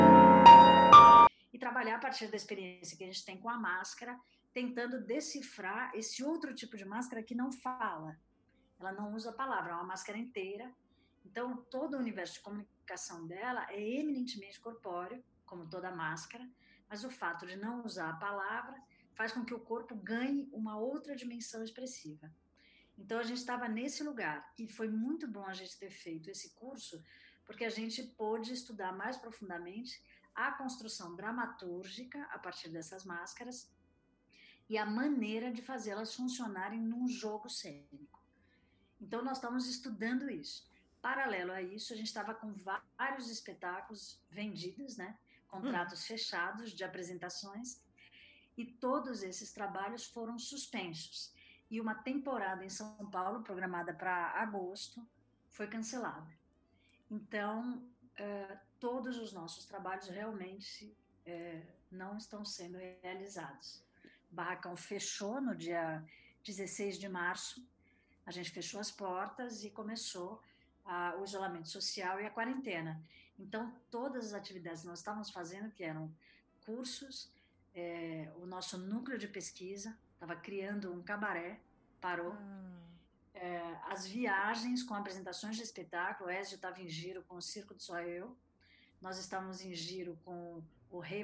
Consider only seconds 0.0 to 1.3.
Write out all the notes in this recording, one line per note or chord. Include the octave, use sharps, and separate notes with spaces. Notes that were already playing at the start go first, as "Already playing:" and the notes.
Already playing: F#2 D#3 F#3 A3 C4 A#5
A#5
D6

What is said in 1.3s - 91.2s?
e trabalhar a partir da experiência que a gente tem com a máscara, tentando decifrar esse outro tipo de máscara que não fala. Ela não usa a palavra, é uma máscara inteira. Então, todo o universo de comunicação dela é eminentemente corpóreo, como toda máscara, mas o fato de não usar a palavra faz com que o corpo ganhe uma outra dimensão expressiva. Então, a gente estava nesse lugar e foi muito bom a gente ter feito esse curso, porque a gente pôde estudar mais profundamente a construção dramatúrgica a partir dessas máscaras e a maneira de fazê-las funcionarem num jogo cênico. Então, nós estamos estudando isso. Paralelo a isso, a gente estava com vários espetáculos vendidos, né? contratos hum. fechados de apresentações, e todos esses trabalhos foram suspensos. E uma temporada em São Paulo, programada para agosto, foi cancelada. Então, uh, todos os nossos trabalhos realmente é, não estão sendo realizados. Barracão fechou no dia 16 de março, a gente fechou as portas e começou a, o isolamento social e a quarentena. Então, todas as atividades que nós estávamos fazendo, que eram cursos, é, o nosso núcleo de pesquisa estava criando um cabaré, parou. Ah. É, as viagens com apresentações de espetáculo, o Ezio estava em giro com o Circo do Só Eu, nós estávamos em giro com O Rei